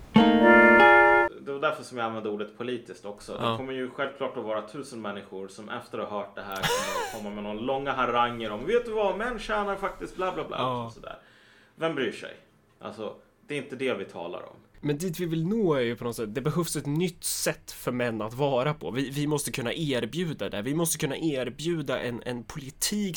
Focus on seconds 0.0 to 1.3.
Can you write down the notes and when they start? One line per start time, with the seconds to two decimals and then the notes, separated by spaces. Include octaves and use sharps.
0.16 A3 A#3 D#4
0.39 F4 D5 A#5
0.80 G#4